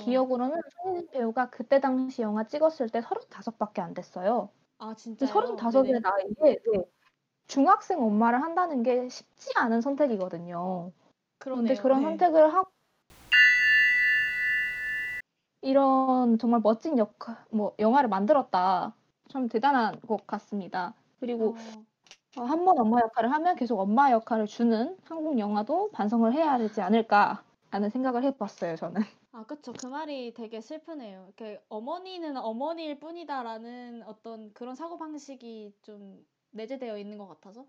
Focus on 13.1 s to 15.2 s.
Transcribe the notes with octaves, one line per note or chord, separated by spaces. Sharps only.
F#6 A6 B6 E7 F7